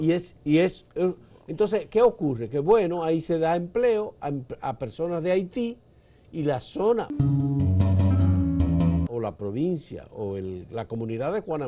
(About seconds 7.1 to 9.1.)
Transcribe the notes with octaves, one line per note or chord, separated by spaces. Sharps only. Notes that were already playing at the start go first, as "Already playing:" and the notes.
Already playing: D4
C#3
C#3
F#2
F#2
F#2
C4
E2 C#4
E2
E2
E2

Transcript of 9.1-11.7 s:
o la provincia o la comunidad de Juana